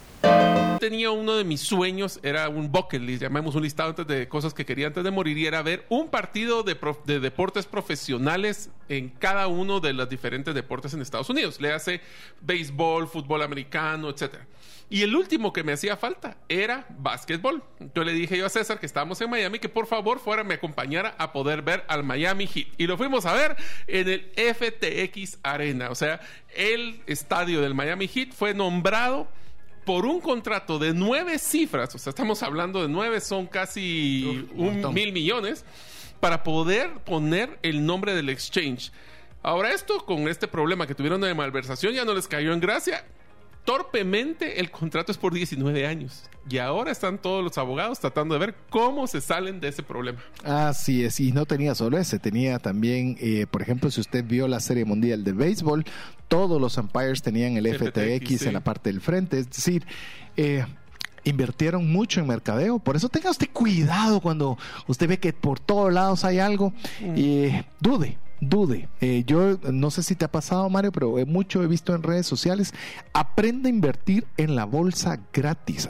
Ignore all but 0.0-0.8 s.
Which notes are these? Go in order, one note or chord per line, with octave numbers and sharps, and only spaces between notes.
F3 A3 D#4 D5
C5
C5